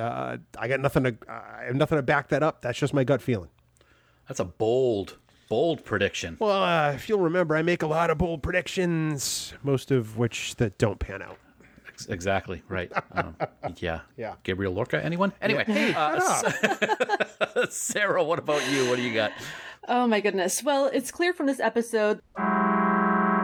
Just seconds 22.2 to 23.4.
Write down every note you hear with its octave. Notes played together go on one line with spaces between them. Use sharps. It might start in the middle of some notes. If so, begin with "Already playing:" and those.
F#3 G#3 E4 G4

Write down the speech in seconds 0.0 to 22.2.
uh, I got nothing to, I have nothing to back that up. That's just my gut feeling. That's a bold, bold prediction. Well, uh, if you'll remember, I make a lot of bold predictions, most of which that don't pan out. Ex- Exactly right. Um, yeah. Yeah. Gabriel Lorca. Anyone? Anyway, uh, Sarah, what about you? What do you got? Oh my goodness. Well, it's clear from this episode